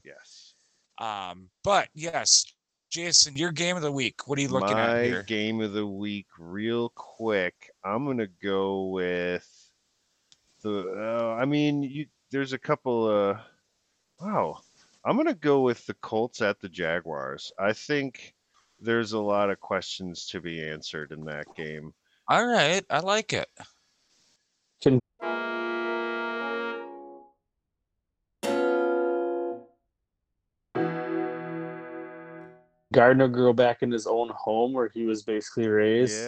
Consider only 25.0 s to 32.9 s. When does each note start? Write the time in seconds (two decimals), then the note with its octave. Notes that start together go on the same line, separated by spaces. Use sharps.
25.21 G#3 A#3 B3 F4 E5
25.82 A#4
26.41 C#4
28.43 B2 B3 C#4 F4
30.75 B2 E3 F#4